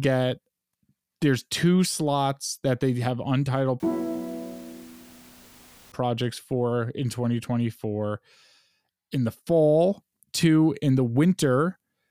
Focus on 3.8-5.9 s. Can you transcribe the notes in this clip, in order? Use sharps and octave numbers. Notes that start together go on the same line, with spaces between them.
F#3 B3 E4